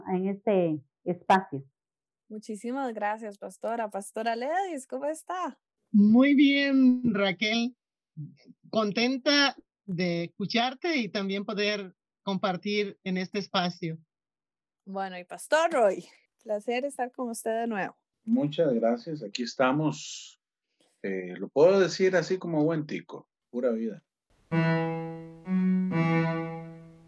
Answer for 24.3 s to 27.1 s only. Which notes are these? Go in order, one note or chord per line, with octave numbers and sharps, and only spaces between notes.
E3
F#3
E3